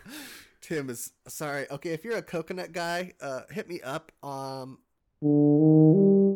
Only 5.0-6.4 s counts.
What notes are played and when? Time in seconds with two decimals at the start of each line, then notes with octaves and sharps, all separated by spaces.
5.23 D3
5.59 D#3
5.94 G3